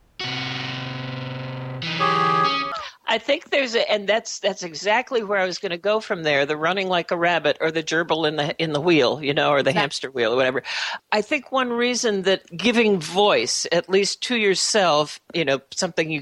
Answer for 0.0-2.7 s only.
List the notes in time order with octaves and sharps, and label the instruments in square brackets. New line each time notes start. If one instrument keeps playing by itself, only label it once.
[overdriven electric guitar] C3 F#4
E3 D#4
[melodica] G4 G#4 C#5
[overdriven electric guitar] C#4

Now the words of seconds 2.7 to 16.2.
I think there's a, and that's that's exactly where I was going to go from there. The running like a rabbit, or the gerbil in the in the wheel, you know, or the hamster wheel, or whatever. I think one reason that giving voice, at least to yourself, you know, something you